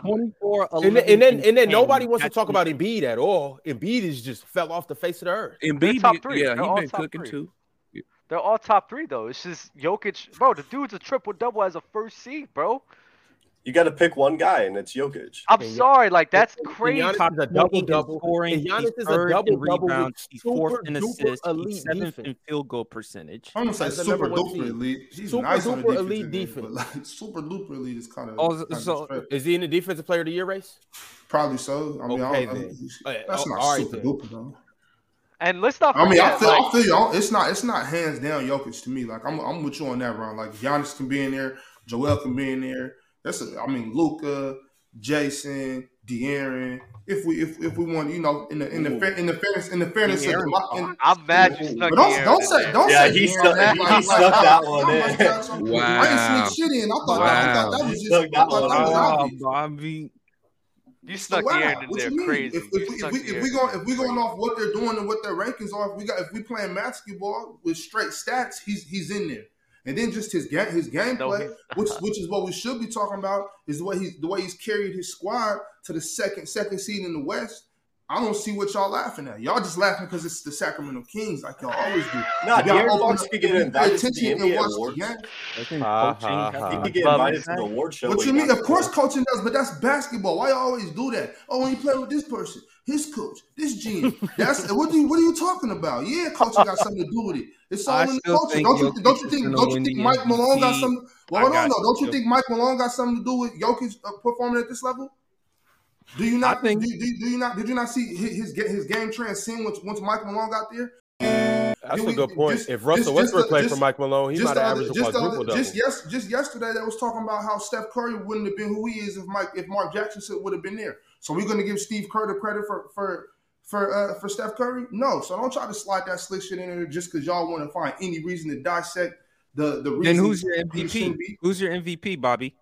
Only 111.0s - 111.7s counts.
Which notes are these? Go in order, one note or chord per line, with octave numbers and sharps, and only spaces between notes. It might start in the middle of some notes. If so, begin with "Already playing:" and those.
B2 A3 D4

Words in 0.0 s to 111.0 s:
24, And then, and then, and then nobody wants to talk about Embiid at all. Embiid is just fell off the face of the earth. Embiid, top three. yeah, he all been cooking three. too. They're all top three though. It's just Jokic, bro. The dude's a triple double as a first seed, bro. You got to pick one guy, and it's Jokic. I'm And Gian- sorry, like that's and crazy. Giannis Top is a double-double, scoring. and Giannis He's is a third in double-double rebounds. He's fourth in assists. He's seventh defense. in field goal percentage. I'm gonna say As super duper elite. He's Super nice on duper defensive elite end, defense. but like super duper elite is kind of. Oh, so- Is he in the defensive player of the year race? probably so. I mean, I Okay, don't, then. Uh, that's uh, not all right, super then. duper though. And let's not I mean, I feel, like, I feel you. It's not, it's not hands down Jokic to me. Like I'm, I'm with you on that, Ron. Like Giannis can be in there, Joel can be in there. That's, a, I mean, Luka, Jayson, De'Aaron. If we, if, if we want, you know, in the in the fa- in the fairness in the fairness of the, in, I'm mad you But snuck don't De'Aaron don't say don't Yeah, say he De'Aaron snuck- like- he like- snuck like- that like- one like- in. like something. I Wow. didn't sneak shit in. I thought, I thought that Wow. was just. Snuck I thought one that was in. Obvious. Bobby. You So snuck wow, De'Aaron in there crazy. If, if, we, if, we, if we going if we going off what they're doing and what their rankings are, if we got if we playing basketball with straight stats, he's he's in there. And then just his game his gameplay, which which is what we should be talking about, is the way he's the way he's carried his squad to the second second seed in the West. I don't see what y'all laughing at. Y'all just laughing because it's the Sacramento Kings, like y'all always do. Nah, If y'all De'Aaron open Fox up- could get you pay invited to the attention and NBA watch the game, I think coaching ha. He could get Bum invited to the award show. What you mean? Of course, coaching does, but that's basketball. Why you always do that? Oh, when you play with this person, his coach, this GM. That's what do you, what are you talking about? Yeah, coaching got something to do with it. It's all I in the still coaching. think Don't you don't you think don't you think Mike Malone got MVP. some? Well, I hold on got though. Don't you you. think Mike Malone got something to do with Jokic uh, performing at this level? Do you not I think- do, do, do you not did you not see his his, his game transcend once once Mike Malone got there?